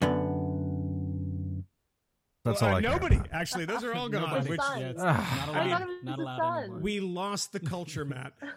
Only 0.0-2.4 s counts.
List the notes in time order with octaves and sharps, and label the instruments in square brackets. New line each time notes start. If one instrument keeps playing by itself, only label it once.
[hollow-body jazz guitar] F#2 D3 B3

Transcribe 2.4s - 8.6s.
That's well, all. Uh, I nobody actually. Those are all gone. Which, yeah, not allowed. Not allowed. We lost the culture, Matt.